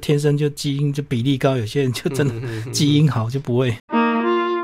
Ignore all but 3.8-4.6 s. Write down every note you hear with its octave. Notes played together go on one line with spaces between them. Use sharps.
A#3 D#4
F4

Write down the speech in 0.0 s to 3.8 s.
天生就基因就比例高，有些人就真的基因好就不会。